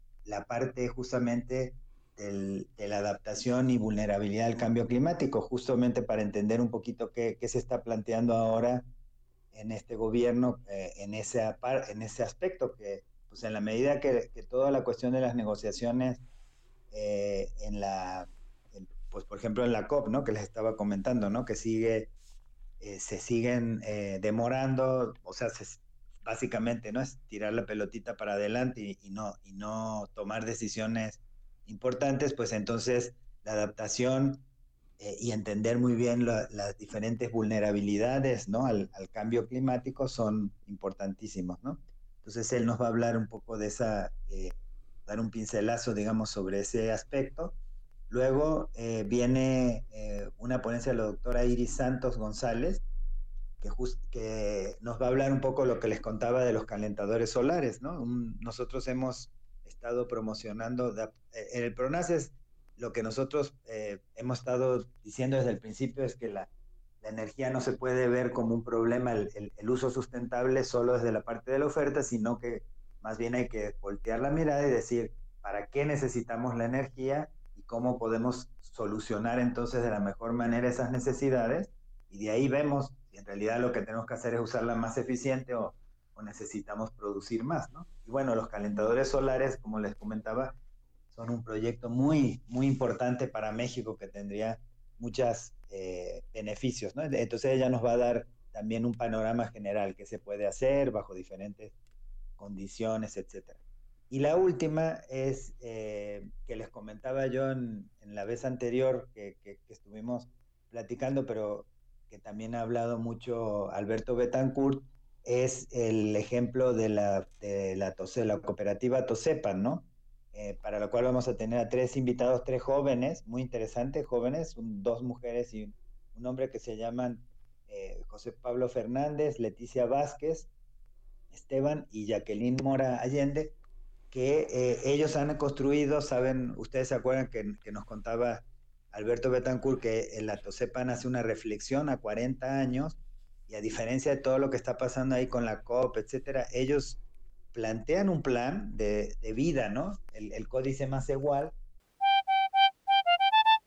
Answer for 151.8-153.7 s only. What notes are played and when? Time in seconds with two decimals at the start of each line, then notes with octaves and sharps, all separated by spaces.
152.01 G5
152.27 G5
152.53 G5
152.88 G5
153.06 F5
153.19 G5
153.32 A5
153.45 A5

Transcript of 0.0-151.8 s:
la parte justamente de la adaptación y vulnerabilidad al cambio climático, justamente para entender un poquito qué, se está planteando ahora en este gobierno eh, en, ese, en ese aspecto, que pues en la medida que, toda la cuestión de las negociaciones eh, en la, pues por ejemplo en la COP, ¿no? Que les estaba comentando, ¿no? Que sigue, eh, se siguen demorando, o sea, básicamente, ¿no? Es tirar la pelotita para adelante y, no, y no tomar decisiones importantes, pues entonces la adaptación eh, y entender muy bien las diferentes vulnerabilidades ¿no? al, cambio climático son importantísimos. ¿no? Entonces él nos va a hablar un poco de esa, eh, dar un pincelazo, digamos, sobre ese aspecto. Luego eh, viene una ponencia de la doctora Iris Santos González, que, que nos va a hablar un poco lo que les contaba de los calentadores solares. ¿no? nosotros hemos estado promocionando, en el PRONAS lo que nosotros eh, hemos estado diciendo desde el principio es que la, energía no se puede ver como un problema, el, uso sustentable solo desde la parte de la oferta, sino que más bien hay que voltear la mirada y decir, ¿para qué necesitamos la energía y cómo podemos solucionar entonces de la mejor manera esas necesidades? Y de ahí vemos si en realidad lo que tenemos que hacer es usarla más eficiente o, o necesitamos producir más, ¿no? Y bueno, los calentadores solares, como les comentaba, son un proyecto muy, muy importante para México que tendría muchos eh, beneficios. ¿no? Entonces ella nos va a dar también un panorama general que se puede hacer bajo diferentes condiciones, etc. Y la última es eh, que les comentaba yo en, la vez anterior que, estuvimos platicando, pero que también ha hablado mucho Alberto Betancourt, es el ejemplo de la, de la, la cooperativa Tosepan, ¿no? Eh, para lo cual vamos a tener a tres invitados, tres jóvenes, muy interesantes, jóvenes, dos mujeres y un hombre que se llaman eh, José Pablo Fernández, Leticia Vázquez, Esteban y Jacqueline Mora Allende, que eh, ellos han construido, saben, ustedes se acuerdan que, que nos contaba Alberto Betancourt que el Atosepan hace una reflexión a 40 años y a diferencia de todo lo que está pasando ahí con la COP, etcétera, ellos plantean un plan de, vida, ¿no? El, códice más igual,